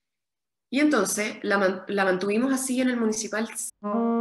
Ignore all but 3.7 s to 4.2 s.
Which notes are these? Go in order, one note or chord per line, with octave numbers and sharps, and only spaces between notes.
G#3
A#3